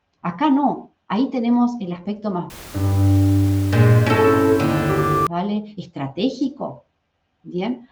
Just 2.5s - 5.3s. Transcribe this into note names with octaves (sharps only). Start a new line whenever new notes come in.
G2
A#2 G#3 G6 B6
C4 C#4 E4 A4 A#6
D#2 D3
G4 D6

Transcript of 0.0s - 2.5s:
Acá no. Ahí tenemos el aspecto más